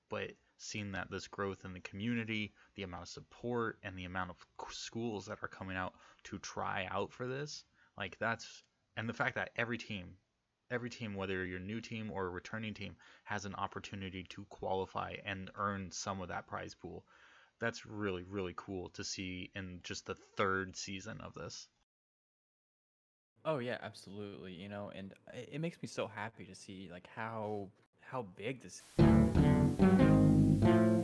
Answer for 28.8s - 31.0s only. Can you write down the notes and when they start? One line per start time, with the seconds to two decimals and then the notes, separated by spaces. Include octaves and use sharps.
28.99 F#1 D2 A2 E3
29.35 F#1 E2 A2 D3
29.79 G2 F#3
29.99 G1 G#2 D#3 C4
30.62 A2 F3